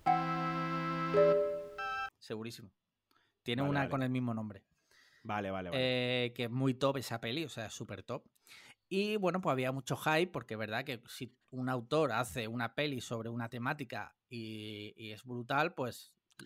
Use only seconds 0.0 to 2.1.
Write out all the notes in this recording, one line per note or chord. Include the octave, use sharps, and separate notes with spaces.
E3 C4 E4 F#5 G5
G#4 D5
G5 E6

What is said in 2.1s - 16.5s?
Segurísimo. Tiene una con el mismo nombre. Vale, vale, vale. Eh, que es muy top esa peli, o sea, súper top. Y bueno, pues había mucho hype, porque es verdad que si un autor hace una peli sobre una temática y, es brutal, pues.